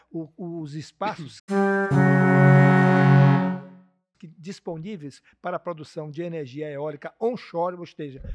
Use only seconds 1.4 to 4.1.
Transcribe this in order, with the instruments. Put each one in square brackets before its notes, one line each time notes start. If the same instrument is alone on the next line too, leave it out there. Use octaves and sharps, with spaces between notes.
[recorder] G3
[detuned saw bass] C#3 [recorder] F#3